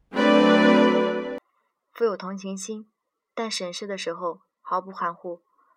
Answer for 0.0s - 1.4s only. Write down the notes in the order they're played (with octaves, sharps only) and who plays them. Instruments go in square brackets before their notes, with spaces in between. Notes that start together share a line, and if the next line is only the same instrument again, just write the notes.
[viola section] F#3 A3 C4 D4 B4 D5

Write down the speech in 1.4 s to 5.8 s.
富有同情心，但审视的时候毫不含糊。